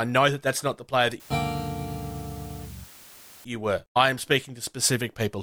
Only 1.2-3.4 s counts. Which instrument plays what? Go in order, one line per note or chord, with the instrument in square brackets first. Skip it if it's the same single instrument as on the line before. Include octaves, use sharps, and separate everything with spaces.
[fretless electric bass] C#2 F#2 A#2 [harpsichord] D3 A#3 G5